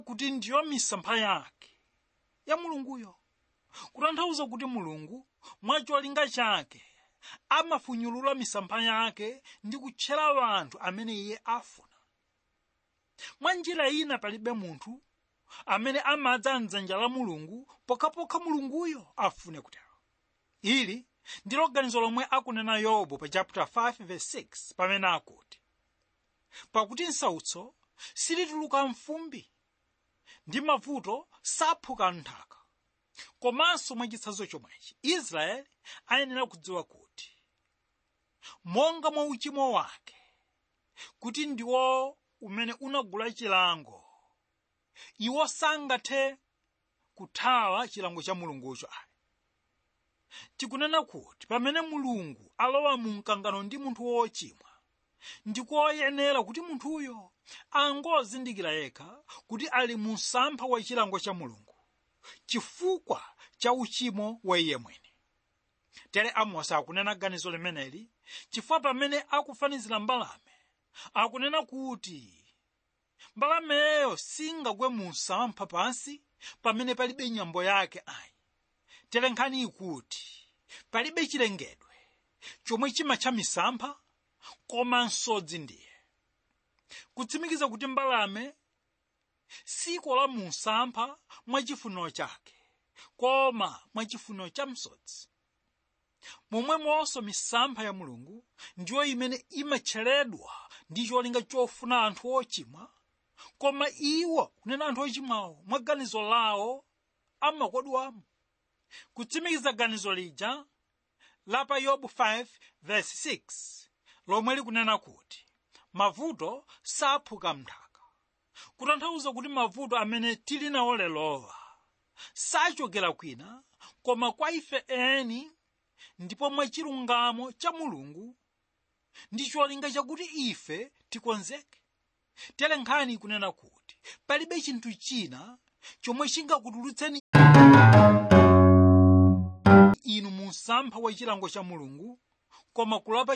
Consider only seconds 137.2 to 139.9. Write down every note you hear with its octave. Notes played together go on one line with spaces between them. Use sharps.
D3
C#3
A2
G#2
F#2
G2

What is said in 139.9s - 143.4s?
inu mu msampha wa chilango cha mulungu koma kulapa